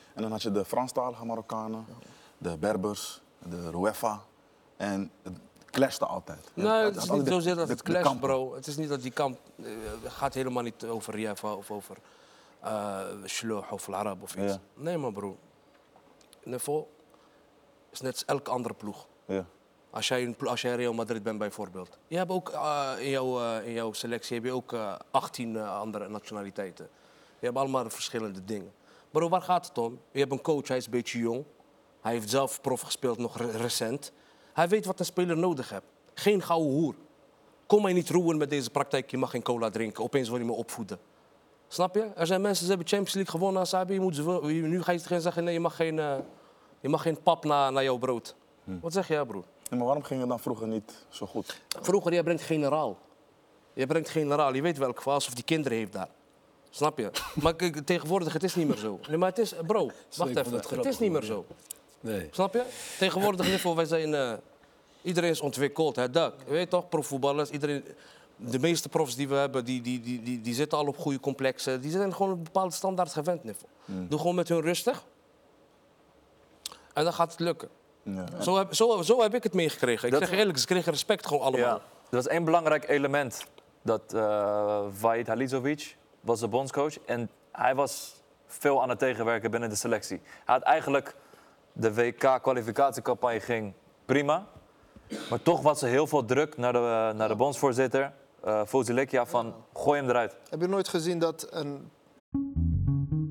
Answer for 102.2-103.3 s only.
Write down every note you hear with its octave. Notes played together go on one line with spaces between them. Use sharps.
C#4
E2
F#1
C#3
D#3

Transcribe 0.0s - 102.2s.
En dan had je de Franstalige Marokkanen, de Berbers, de Ruefa. En het clashte altijd. Nee, had het is niet zozeer dat het de clash, kampen. bro. Het is niet dat die kamp... eh, Het gaat helemaal niet over Rieva of over uh, Shloh of Arab of iets. Ja. Nee, maar bro. Niveau is net als elke andere ploeg. Ja. Als jij, als jij Real Madrid bent bijvoorbeeld. Je hebt ook eh, in, jouw, eh, in jouw selectie heb je ook eh, 18 eh, andere nationaliteiten. Je hebt allemaal verschillende dingen. Bro, waar gaat het om? Je hebt een coach, hij is een beetje jong. Hij heeft zelf prof gespeeld, nog re- recent. Hij weet wat een speler nodig heeft. Geen gouden hoer. Kom mij niet roeren met deze praktijk, je mag geen cola drinken. Opeens wil je me opvoeden. Snap je? Er zijn mensen die hebben Champions League gewonnen. Asabi, je moet nu ga je tegen hen zeggen, nee, je mag geen, eh, je mag geen pap na, naar jouw brood. Wat zeg jij, broer? Ja, maar waarom ging het dan vroeger niet zo goed? Vroeger, jij brengt generaal. Je brengt generaal. Je weet welke fase of die kinderen heeft daar. Snap je? Maar kijk, tegenwoordig, het is niet meer zo. Nee, maar het is... Bro, wacht even. het is niet meer zo. Nee. Snap je? Tegenwoordig wij zijn... eh, iedereen is ontwikkeld, hè, dak. Je weet toch, profvoetballers, iedereen... De meeste profs die we hebben, die, die, die, die, die zitten al op goede complexen. Die zijn gewoon een bepaalde standaard gewend, niveau. Doe gewoon met hun rustig. En dan gaat het lukken. Ja. Zo, heb, zo, zo heb ik het meegekregen. Ik Dat- zeg eerlijk, ze kregen respect gewoon allemaal. Ja. Er was één belangrijk element. Dat eh Vahid Halizovic was de bondscoach. En hij was veel aan het tegenwerken binnen de selectie. Hij had eigenlijk de WK-kwalificatiecampagne ging prima. Maar toch was er heel veel druk naar de, naar de bondsvoorzitter, uh, Fozilekia, van gooi hem eruit. Heb je nooit gezien dat een